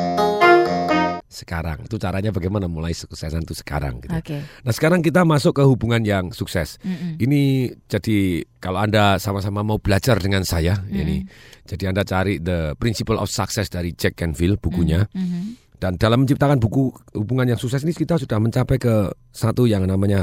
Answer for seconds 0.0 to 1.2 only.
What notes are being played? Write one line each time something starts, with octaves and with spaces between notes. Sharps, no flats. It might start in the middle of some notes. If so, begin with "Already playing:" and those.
Already playing: F2
G#3
D#3 F4
F2
F2 D#4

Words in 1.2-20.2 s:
Sekarang. Itu caranya bagaimana mulai kesuksesan itu sekarang. Gitu. Oke. Nah, sekarang kita masuk ke hubungan yang sukses. Mm-mm. Ini jadi kalau anda sama-sama mau belajar dengan saya, ini jadi anda cari the principle of success dari Jack Canfield bukunya. Mhm. Dan dalam menciptakan buku hubungan yang sukses ini kita sudah mencapai ke satu yang namanya